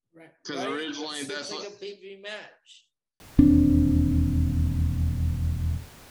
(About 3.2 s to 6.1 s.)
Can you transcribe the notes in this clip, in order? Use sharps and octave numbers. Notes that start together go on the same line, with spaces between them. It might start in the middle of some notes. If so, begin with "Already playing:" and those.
E1 D#2 C4 D4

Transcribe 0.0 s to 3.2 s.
Right. 'Cause right? originally that's like what- a pay match.